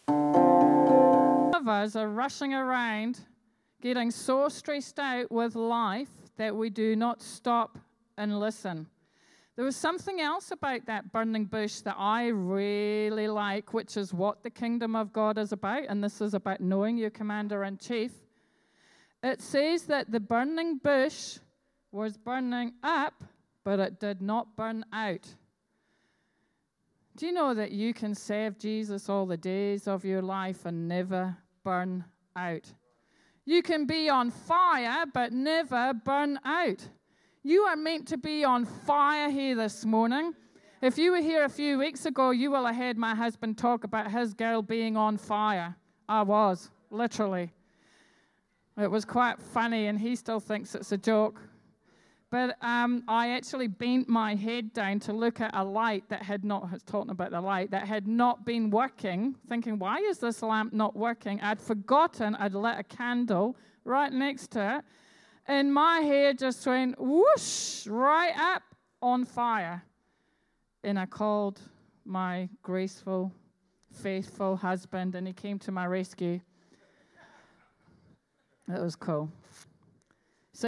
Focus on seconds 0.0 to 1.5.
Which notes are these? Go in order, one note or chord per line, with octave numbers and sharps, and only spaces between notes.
D3
F3 C4
D3
F3 C4
D3